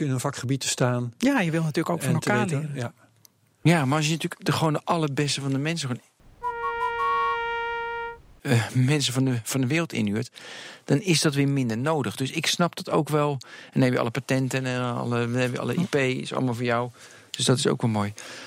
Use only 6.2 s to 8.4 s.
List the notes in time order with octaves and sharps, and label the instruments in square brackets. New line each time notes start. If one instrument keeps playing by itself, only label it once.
[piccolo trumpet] A#4 [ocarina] B5
[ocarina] C#6
B5
C#6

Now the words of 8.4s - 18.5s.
uh, mensen van, de, van de wereld inhuurt, dan is dat weer minder nodig. Dus ik snap dat ook wel. En dan heb je alle patenten en alle, alle IP, is allemaal voor jou. Dus dat is ook wel mooi.